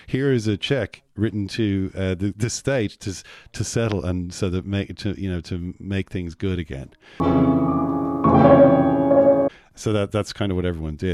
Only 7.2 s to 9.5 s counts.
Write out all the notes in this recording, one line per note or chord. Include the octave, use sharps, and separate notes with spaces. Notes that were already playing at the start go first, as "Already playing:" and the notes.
Already playing: F2 C#3 E3 C#6
D6
F2 C#3 E3 C#6
G5
C#5
C#5